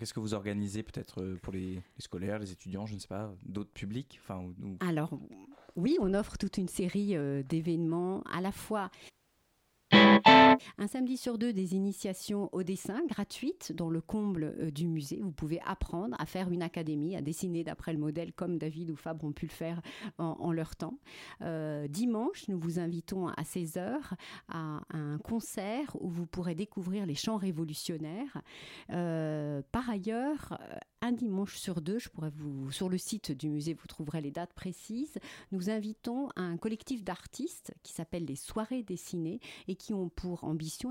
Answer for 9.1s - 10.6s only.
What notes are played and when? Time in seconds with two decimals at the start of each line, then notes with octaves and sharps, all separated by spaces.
9.93 G3 G#3 E4 B4 C#5
10.26 C4 A4 D5 E5 A5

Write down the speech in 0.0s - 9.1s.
Qu'est-ce que vous organisez peut-être euh, pour les, les scolaires, les étudiants, je ne sais pas, d'autres publics enfin, ou- Alors, oui, on offre toute une série euh, d'événements, à la fois